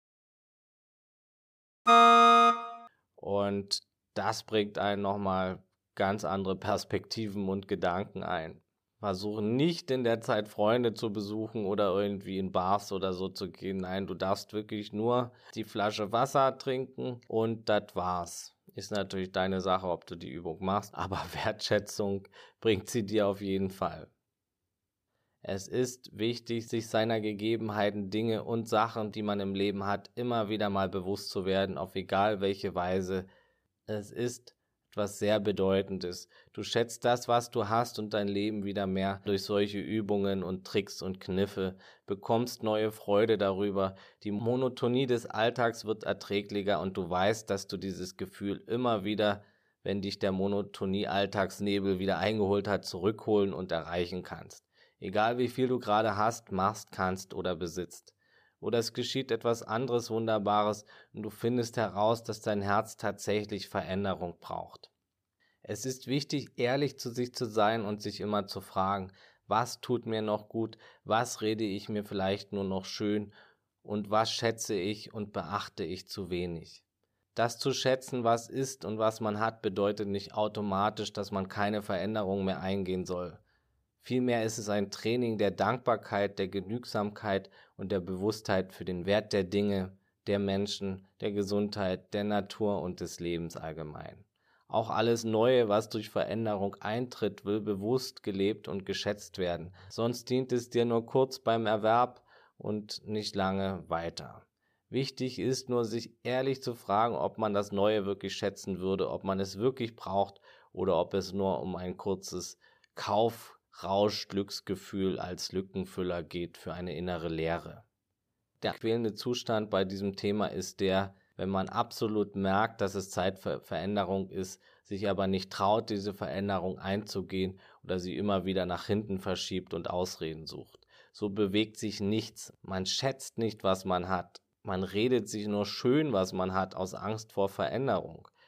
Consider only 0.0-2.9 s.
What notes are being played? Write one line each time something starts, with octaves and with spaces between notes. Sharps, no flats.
A#3 D#6